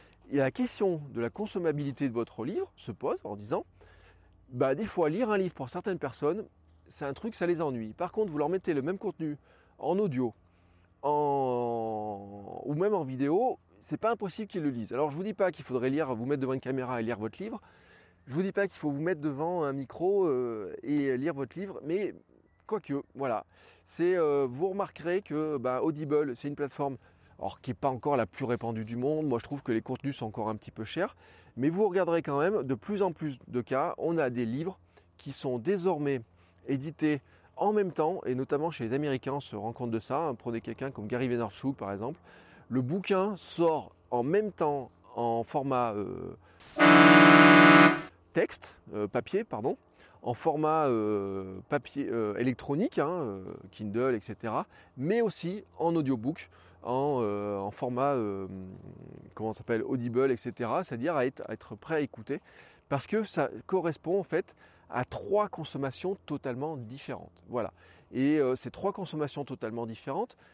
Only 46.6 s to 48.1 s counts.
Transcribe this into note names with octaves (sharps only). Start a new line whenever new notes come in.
D3 E3 F#3 D4 D#4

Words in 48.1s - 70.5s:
texte, euh, papier, pardon, en format euh, papier électronique, hein, Kindle, etc., mais aussi en audiobook, en, format comment s'appelle Audible, etc., c'est-à-dire à être, à être prêt à écouter, parce que ça correspond en fait à trois consommations totalement différentes. Voilà. Et euh, ces trois consommations totalement différentes,